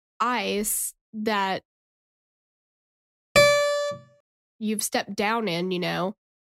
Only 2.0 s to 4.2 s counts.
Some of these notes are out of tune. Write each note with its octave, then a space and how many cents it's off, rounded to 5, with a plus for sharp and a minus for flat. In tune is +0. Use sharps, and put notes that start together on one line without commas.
D5 -20